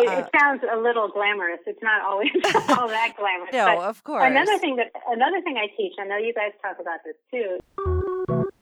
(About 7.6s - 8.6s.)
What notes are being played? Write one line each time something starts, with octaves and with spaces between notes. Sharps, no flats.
G4
E2 F#4
G4
F#4
C3 E3 A3 F#4
G4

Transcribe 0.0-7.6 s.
It, uh, it sounds a little glamorous. It's not always all that glamorous. no, of course. Another thing that another thing I teach, I know you guys talk about this too,